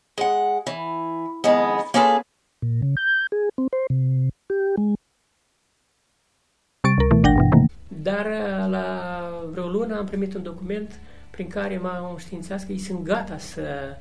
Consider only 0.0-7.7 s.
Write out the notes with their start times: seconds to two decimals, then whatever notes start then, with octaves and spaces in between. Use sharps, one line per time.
0.18 G#3 F#5
0.67 E3
1.44 F2 D#3 G#3 B3
1.94 A#3 C#4 F4 G#4 A4 B4
2.62 A#2
2.82 C#3
2.97 G6
3.32 G#4
3.58 C4
3.73 C5
3.90 C3
4.50 G4
4.77 G#3
6.84 C3 G3 C#6 A6 D7
6.98 C#2 A#4
7.11 B2 E3 A3
7.23 G#1 D4 F#5 G5 A#6
7.36 G2 B2 E3
7.52 C3 D#3 E3 A3 A#3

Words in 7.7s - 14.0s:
dar la vreo lună am primit un document prin care m-am științat că ei sunt gata să